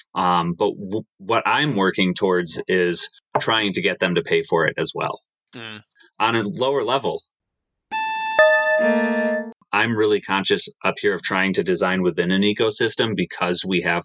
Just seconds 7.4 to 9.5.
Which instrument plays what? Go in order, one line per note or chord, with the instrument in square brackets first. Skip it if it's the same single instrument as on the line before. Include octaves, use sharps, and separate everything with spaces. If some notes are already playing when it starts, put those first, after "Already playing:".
[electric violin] A5
[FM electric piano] D#5 A6
[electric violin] A3 A#3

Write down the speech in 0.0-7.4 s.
Um, but w- what I'm working towards is trying to get them to pay for it as well. Mm. On a lower level,